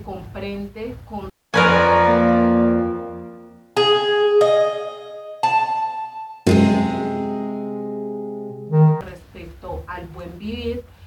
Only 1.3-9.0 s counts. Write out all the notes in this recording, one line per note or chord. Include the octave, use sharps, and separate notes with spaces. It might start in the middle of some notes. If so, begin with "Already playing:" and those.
F2 A#4 B4 D5 G#5 A#5 C#6
A#3
G#4
D#5
A5
F#2 C3 G#3 G#4
D#3